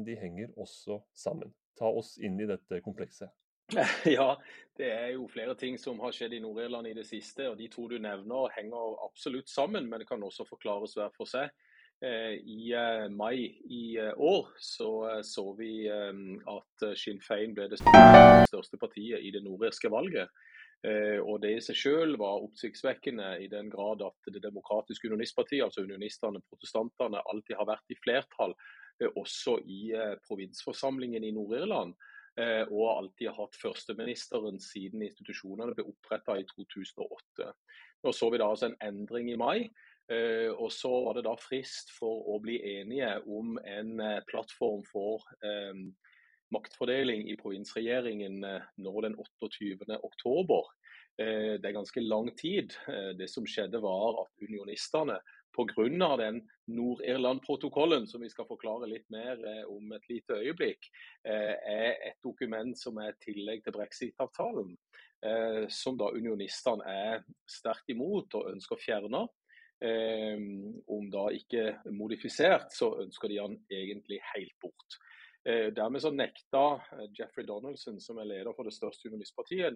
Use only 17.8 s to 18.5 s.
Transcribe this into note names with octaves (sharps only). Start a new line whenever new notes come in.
A#5
B1 A#2 E5 G5
D5 F#5